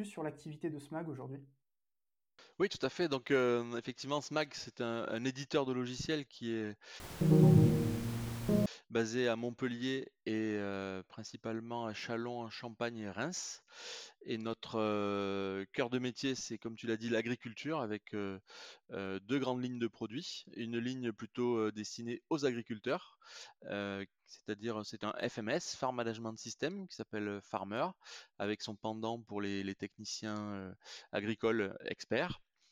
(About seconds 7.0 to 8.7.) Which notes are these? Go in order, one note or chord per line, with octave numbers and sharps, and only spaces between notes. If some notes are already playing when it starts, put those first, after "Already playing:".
D#3 F#3
D#3 F#3
B2 D#3
G#2
A#2
F3 G#3